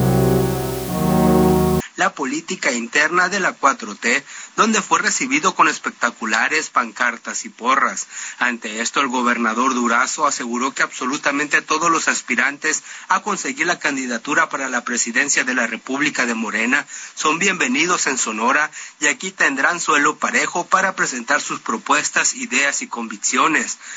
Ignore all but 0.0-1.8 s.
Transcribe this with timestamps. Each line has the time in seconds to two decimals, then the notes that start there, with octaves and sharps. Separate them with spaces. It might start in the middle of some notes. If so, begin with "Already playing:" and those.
Already playing: C2 C3 F#3
0.88 D#2 D#3 F#3